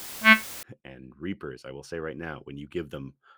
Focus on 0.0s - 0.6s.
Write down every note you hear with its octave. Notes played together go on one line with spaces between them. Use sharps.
A3